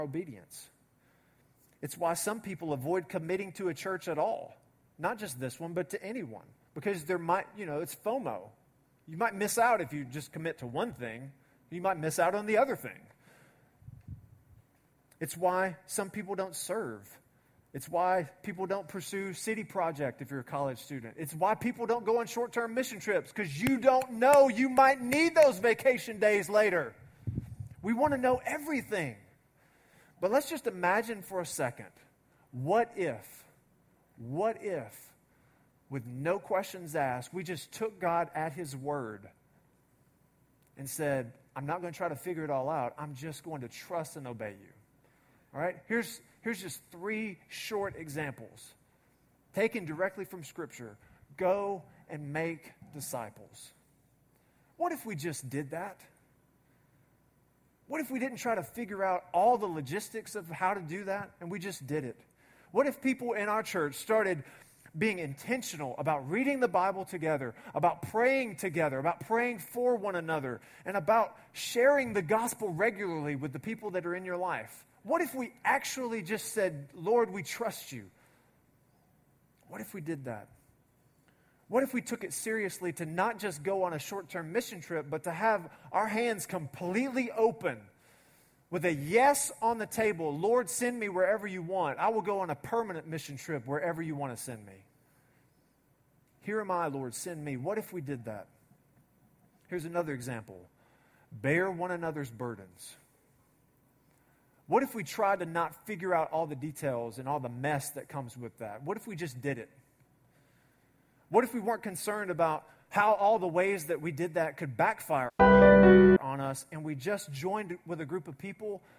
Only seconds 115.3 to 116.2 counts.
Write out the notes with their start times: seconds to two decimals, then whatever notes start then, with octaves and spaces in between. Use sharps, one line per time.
115.39 C2 G4 B4
115.61 B4 D5
115.72 G3
115.83 F#4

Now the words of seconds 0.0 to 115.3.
obedience. It's why some people avoid committing to a church at all. Not just this one, but to anyone. Because there might, you know, it's FOMO. You might miss out if you just commit to one thing, you might miss out on the other thing. It's why some people don't serve. It's why people don't pursue City Project if you're a college student. It's why people don't go on short term mission trips because you don't know you might need those vacation days later. We want to know everything. But let's just imagine for a second what if, what if, with no questions asked, we just took God at His word and said, I'm not going to try to figure it all out. I'm just going to trust and obey you. All right? Here's, here's just three short examples taken directly from Scripture. Go and make disciples. What if we just did that? What if we didn't try to figure out all the logistics of how to do that and we just did it? What if people in our church started being intentional about reading the Bible together, about praying together, about praying for one another, and about sharing the gospel regularly with the people that are in your life? What if we actually just said, Lord, we trust you? What if we did that? What if we took it seriously to not just go on a short term mission trip, but to have our hands completely open with a yes on the table Lord, send me wherever you want. I will go on a permanent mission trip wherever you want to send me. Here am I, Lord, send me. What if we did that? Here's another example bear one another's burdens. What if we tried to not figure out all the details and all the mess that comes with that? What if we just did it? What if we weren't concerned about how all the ways that we did that could backfire